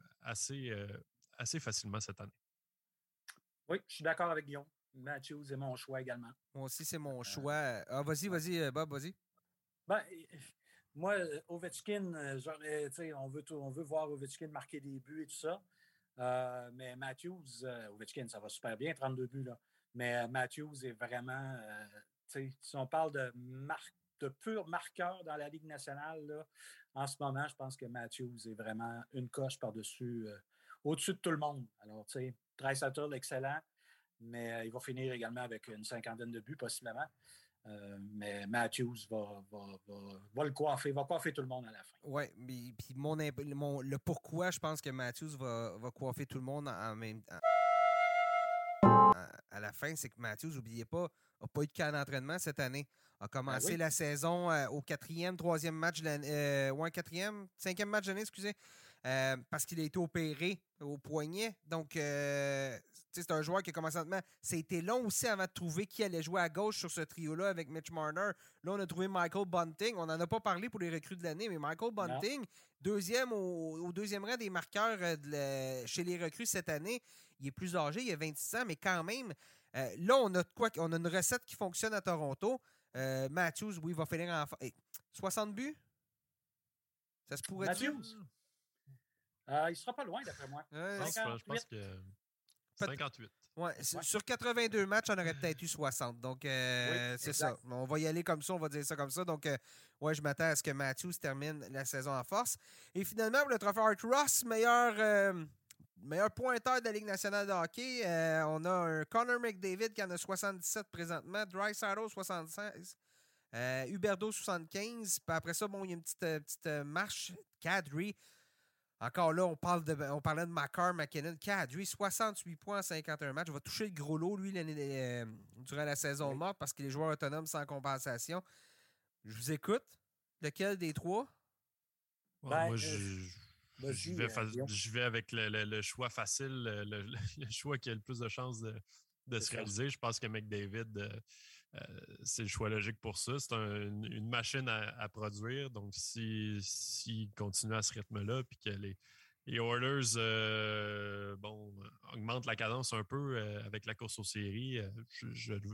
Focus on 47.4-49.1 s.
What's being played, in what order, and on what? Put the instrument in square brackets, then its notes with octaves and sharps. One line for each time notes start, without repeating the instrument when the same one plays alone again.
[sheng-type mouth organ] E5 [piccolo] F5
[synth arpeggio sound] A#2 G3 [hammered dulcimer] C4 G#4 A4